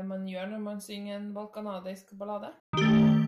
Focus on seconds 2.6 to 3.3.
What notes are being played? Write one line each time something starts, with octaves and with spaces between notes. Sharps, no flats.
D#3 A3 G4